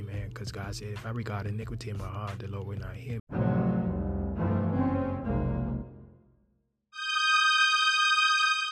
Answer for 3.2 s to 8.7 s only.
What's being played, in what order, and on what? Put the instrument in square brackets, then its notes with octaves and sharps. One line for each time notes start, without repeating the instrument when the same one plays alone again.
[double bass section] A1 D2 A2 C3 F3 F#3
F1 C2
G2 B2 E3 F3 A3
F#1 C4 C#4
F1 B1 G#3 A#3
[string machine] D#6 G6